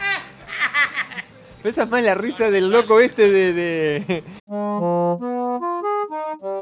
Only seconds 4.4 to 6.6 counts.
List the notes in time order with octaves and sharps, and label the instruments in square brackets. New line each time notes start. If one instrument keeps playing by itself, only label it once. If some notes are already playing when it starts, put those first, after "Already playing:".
[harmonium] G#3
F3
B3
F4
G#4
D#4
G3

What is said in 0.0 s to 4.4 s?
Esa es más la risa del loco este de. de-